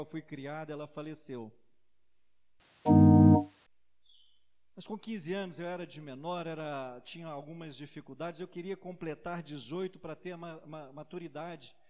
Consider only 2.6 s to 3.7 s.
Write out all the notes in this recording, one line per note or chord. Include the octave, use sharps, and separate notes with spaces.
G2 D#3 G#3 B3 D#4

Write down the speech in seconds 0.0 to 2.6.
eu fui criada, ela faleceu.